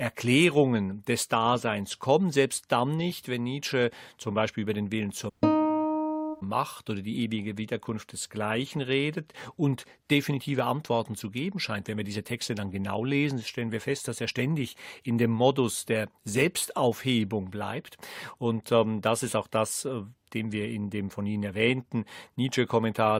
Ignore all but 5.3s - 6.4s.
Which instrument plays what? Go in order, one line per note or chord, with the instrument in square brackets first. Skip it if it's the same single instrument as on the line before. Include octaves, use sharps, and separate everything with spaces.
[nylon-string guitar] D#4